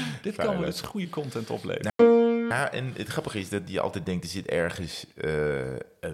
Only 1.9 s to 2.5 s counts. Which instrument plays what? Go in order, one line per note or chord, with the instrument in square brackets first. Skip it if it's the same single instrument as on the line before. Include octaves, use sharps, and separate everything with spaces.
[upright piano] A#3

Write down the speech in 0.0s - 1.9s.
Dit kan wel eens goede content opleveren.